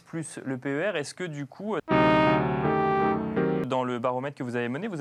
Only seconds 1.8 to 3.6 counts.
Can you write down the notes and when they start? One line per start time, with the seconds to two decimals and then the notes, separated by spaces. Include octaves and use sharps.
1.90 D2 C3 F#3 D#4
2.26 D2 C3 F#3
2.63 F#2 D#3 A3 D#4 G4 A4
3.00 F#2 D#3 A3 D#4 A4
3.36 D#3 F#3 C4 G4 A#4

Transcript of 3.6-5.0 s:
dans le baromètre que vous avez mené, vous